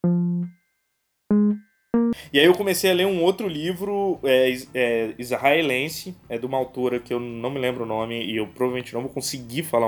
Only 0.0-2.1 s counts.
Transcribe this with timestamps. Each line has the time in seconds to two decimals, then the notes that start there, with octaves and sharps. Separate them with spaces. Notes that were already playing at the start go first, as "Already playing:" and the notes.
0.04 F3
1.31 G#3
1.94 A#3